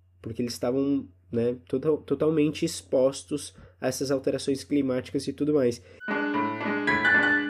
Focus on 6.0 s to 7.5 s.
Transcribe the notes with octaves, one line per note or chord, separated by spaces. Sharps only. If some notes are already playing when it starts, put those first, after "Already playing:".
Already playing: F#6
G#3 D4
A2
G#3 D4
A2 G#6 B6
F#6 A6
G#3 D4
F#6 A6